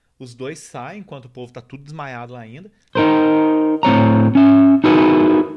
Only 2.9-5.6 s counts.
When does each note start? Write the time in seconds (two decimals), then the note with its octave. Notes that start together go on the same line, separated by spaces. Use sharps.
2.95 D#4 A#4 C5
3.83 A2 C4 C#5 A#5
4.35 C#4 E5
4.84 D#4 E4 F#4 G#4 A#4 B4